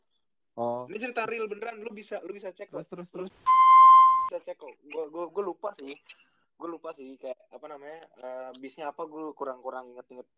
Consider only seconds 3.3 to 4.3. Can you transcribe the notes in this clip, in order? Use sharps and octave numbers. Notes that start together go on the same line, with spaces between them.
C6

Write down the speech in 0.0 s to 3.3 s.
Oh, ini cerita real beneran lu bisa lu bisa cek terus terus lu terus.